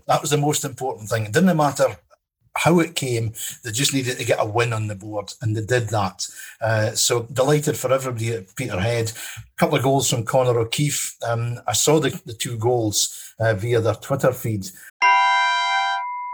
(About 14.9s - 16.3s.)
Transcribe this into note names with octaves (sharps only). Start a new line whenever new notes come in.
F5 G5 B5 C7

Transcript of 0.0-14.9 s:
That was the most important thing. It didn't matter how it came. They just needed to get a win on the board, and they did that. Uh, so delighted for everybody at Peterhead. A couple of goals from Connor O'Keefe. Um, I saw the, the two goals uh, via their Twitter feed.